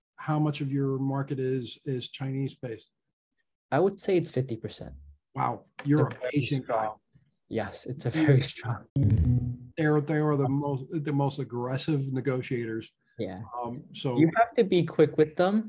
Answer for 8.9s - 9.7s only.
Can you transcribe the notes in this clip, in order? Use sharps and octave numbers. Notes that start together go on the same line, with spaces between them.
C#3
G#2
A2
E2
B2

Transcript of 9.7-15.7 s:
They're they are the most the most aggressive negotiators. Yeah. Um, so you have to be quick with them.